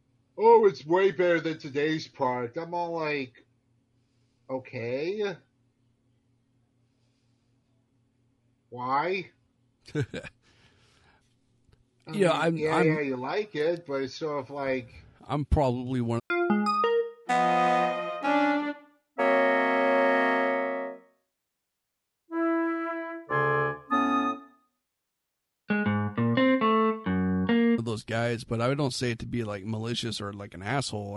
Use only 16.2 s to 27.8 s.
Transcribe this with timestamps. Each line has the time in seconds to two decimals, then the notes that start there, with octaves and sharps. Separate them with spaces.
16.30 F4
16.50 G#3
16.66 D#6
16.84 A#4
17.30 F3 B3 D#5
18.24 C#4 D4
19.19 F#3 A#3 C4 C#5 D#5 E5
22.31 E4
23.30 D2 C#3 A4 D5 G#5 C6
23.91 A2 B3 C#4 A5 D#6
25.70 G#3
25.86 G#2
26.18 A#2
26.37 C4
26.61 A3
27.06 F#2
27.49 A#3